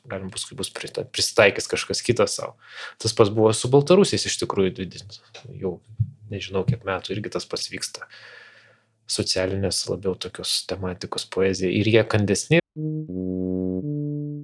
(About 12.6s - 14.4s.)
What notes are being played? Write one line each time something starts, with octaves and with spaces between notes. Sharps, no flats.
D#3
F#2
D3